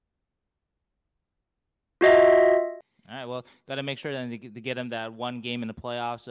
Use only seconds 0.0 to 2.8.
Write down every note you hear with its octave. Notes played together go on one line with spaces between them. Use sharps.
F4 F#4 D#5 E5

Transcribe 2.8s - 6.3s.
All right. Well, got to make sure then to get, him that one game in the playoffs